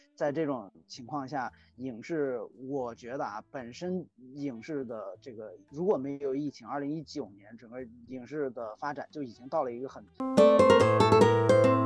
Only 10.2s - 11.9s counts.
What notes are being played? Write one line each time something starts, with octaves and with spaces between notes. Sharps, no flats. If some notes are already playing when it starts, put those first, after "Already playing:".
Already playing: C4
A3 D5
C5
A#4
A2 C5
A4
A4
A2 A#4
C5
C4